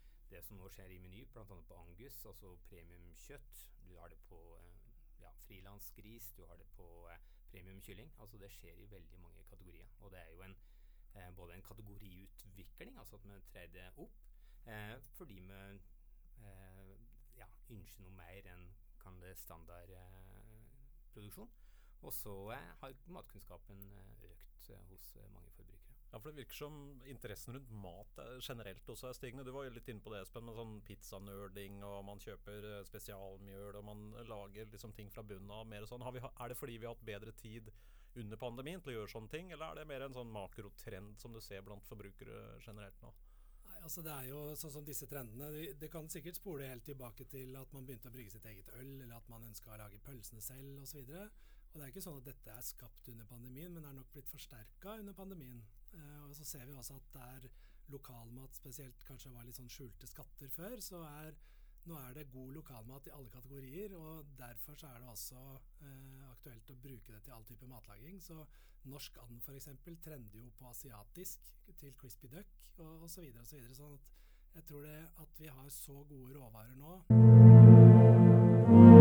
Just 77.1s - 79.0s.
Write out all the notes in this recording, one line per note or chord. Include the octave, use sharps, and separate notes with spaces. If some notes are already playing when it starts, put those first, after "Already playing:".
Already playing: A#2 F3 A3
G#2 F3 A#3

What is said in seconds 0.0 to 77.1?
det som nå skjer i Meny, bl.a. på Angus, altså premiumkjøtt. Du har det på eh, ja, frilansgris, du har det på premiumkylling. Altså det skjer i veldig mange kategorier. Og det er jo en, eh, både en kategoriutvikling, altså at vi trer det opp, eh, fordi vi eh, ja, ønsker noe mer enn kan det standardproduksjon. og så eh, har matkunnskapen eh, økt eh, hos mange forbrukere. Ja, for Det virker som interessen rundt mat generelt også er stigende. Du var jo litt inne på det, Espen, med sånn pizzanerding, og man kjøper eh, spesialmjøl, og man lager liksom ting fra bunnen av. mer sånn. Vi, er det fordi vi har hatt bedre tid under pandemien til å gjøre sånne ting, eller er det mer en sånn makrotrend som du ser blant forbrukere generelt nå? Nei, altså Det er jo sånn som disse trendene. Det kan sikkert spole helt tilbake til at man begynte å brygge sitt eget øl, eller at man ønska å lage pølsene selv osv. Og det er ikke sånn at dette er skapt under pandemien, men er nok blitt forsterka under pandemien. Uh, og så ser vi også at der lokalmat spesielt kanskje var litt sånn skjulte skatter før, så er nå er det god lokalmat i alle kategorier, og derfor så er det også eh, aktuelt å bruke det til all type matlaging. Så norsk and f.eks. trender jo på asiatisk til crispy duck og osv. Så og så videre, sånn at jeg tror det at vi har så gode råvarer nå